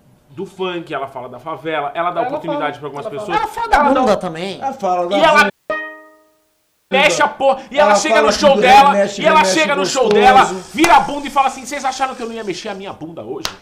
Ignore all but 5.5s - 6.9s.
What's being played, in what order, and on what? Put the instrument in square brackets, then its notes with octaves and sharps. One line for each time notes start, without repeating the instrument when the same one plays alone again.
[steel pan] D#5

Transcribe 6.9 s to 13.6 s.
mexe a porra. E ela, Ela chega fala no show dela. remexe, e ela chega no show gostoso. dela, vira a bunda e fala assim: vocês acharam que eu não ia mexer a minha bunda hoje?